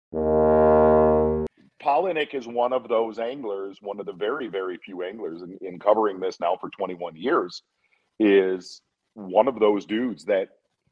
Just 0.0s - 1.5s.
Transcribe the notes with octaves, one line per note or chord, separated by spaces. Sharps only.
D#2